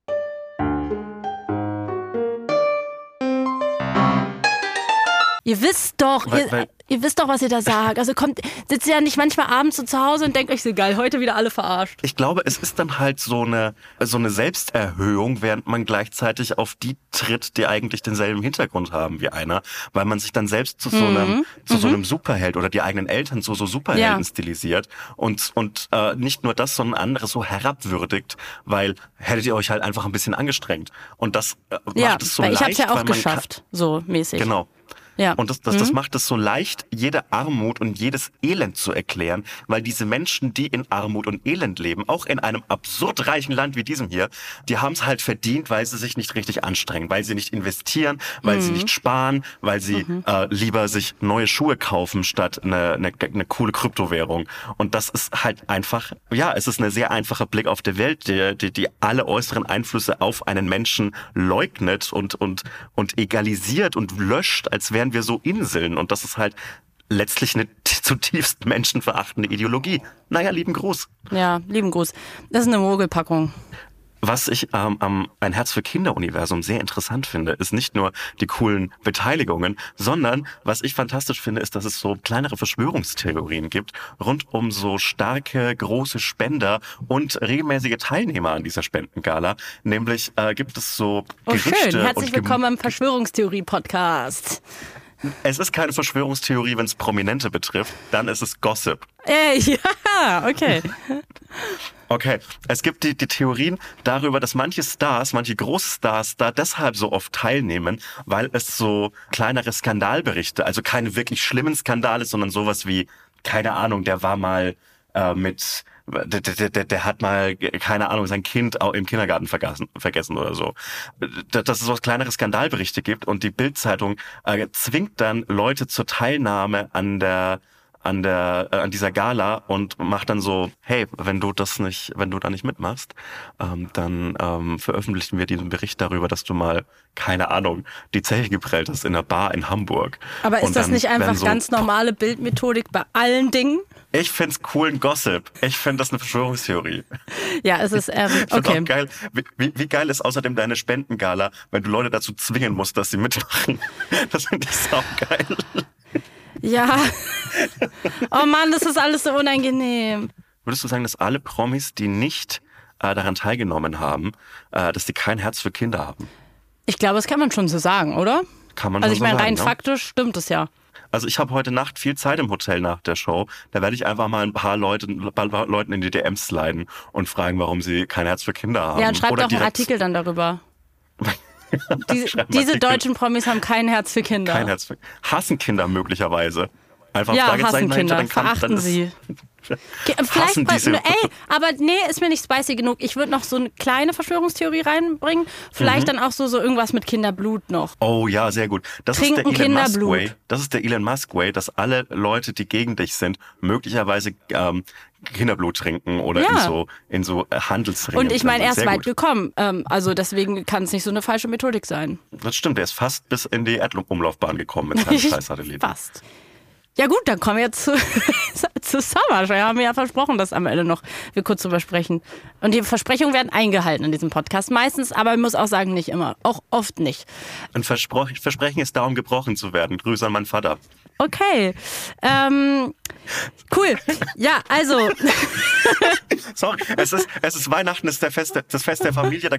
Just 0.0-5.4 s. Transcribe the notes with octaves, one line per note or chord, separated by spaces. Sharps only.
D5
D2
G#3
G5
G#2
F#4
A#3
D5
C4
C6
D5
C2
C#2 C3 G3 C#6
G#5
G4
A#5
A5
F5
E6